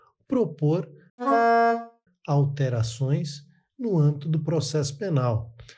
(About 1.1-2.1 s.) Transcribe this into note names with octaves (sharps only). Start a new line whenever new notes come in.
B3
C#4
A#3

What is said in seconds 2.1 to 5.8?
alterações no âmbito do processo penal,